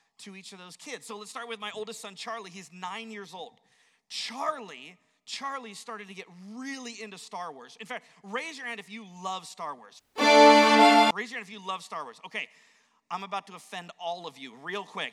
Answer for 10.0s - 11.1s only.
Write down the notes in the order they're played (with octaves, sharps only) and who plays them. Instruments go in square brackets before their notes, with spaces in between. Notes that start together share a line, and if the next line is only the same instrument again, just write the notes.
[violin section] A3 D4 A4 D5
F5